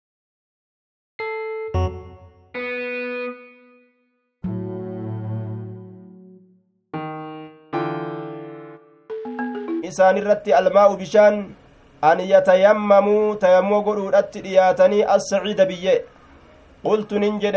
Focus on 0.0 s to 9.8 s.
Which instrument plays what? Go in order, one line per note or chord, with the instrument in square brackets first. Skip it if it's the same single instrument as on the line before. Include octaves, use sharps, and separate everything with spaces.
[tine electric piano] A4 C7
[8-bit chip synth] F2 [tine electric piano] F#3 F#4
[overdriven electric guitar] B3
[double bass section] A2 [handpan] F#3
[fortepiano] D#3
D3 E3 F4 G5
[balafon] A4
B3
B3
G#4
E4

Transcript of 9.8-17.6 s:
إسان الرت الماء بشان. أن يتيمموا تيموا قلوا دياتني السعيد بيه قلت ننجد